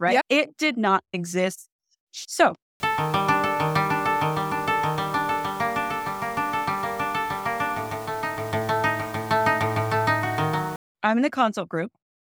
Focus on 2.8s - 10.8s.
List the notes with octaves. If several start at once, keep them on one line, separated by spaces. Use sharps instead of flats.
A4
D#3
G3
D4
A4
D#3
G3
D4
A4
D#3
G3
D4
A4
D#3
G3
D4
A4
G3
A#3
D4
A4
G3
A#3
D4
A4
G3
A#3
D4
A4
G3
A#3
D4
A2
A2
A3
D#4
A2
A2
A3
D#4
A2
A2
A3
D#4
A2
A2
A3
D#4
F#4
D#3
F#3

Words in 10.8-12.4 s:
I'm in the consult group.